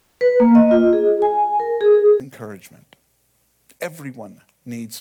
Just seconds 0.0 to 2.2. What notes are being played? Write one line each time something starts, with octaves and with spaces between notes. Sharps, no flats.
B4
A#3
D#5
F4
G#4
G#5
A#4
G#4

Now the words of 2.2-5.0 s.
encouragement. Everyone needs